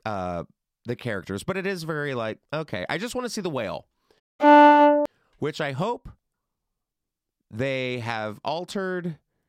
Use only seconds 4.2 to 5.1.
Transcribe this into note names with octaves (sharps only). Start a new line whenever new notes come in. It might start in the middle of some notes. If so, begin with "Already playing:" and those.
D4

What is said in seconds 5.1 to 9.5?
which I hope they have altered